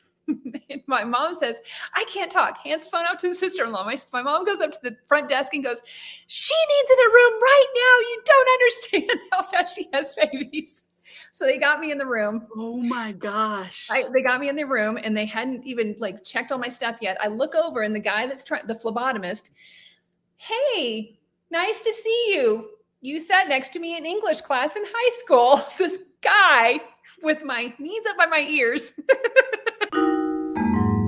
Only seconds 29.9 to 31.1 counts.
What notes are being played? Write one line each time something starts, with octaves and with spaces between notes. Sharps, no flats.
D#4 E4 F#4 A#4 G5
F2 G#3 A#3
G#2 F#3